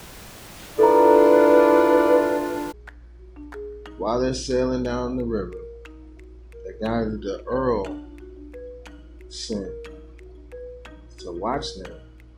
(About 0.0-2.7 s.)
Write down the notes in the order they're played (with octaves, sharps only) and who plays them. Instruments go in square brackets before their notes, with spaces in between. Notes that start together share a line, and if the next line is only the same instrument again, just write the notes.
[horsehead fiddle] D4 F4 [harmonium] E4 D5 [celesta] A4 A#5 [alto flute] B4